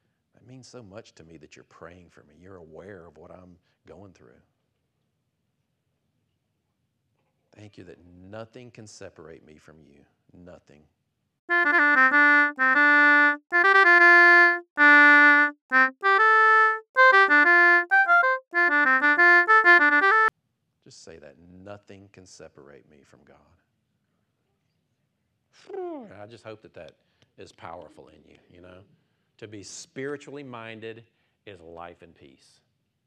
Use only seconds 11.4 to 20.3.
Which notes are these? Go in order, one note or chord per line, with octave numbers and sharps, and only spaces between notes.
F4
D4
F4
D4
C4
D4
C4
D4
F4
G4
G4
F4
F4
D4
C4
G4
A4
C5
G4
D4
F4
G5
F5
C5
F4
D4
C4
D4
F4
A4
F4
D4
D4
G4
A4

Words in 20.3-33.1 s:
Just say that. Nothing can separate me from God. I just hope that that is powerful in you, you know? To be spiritually minded is life and peace.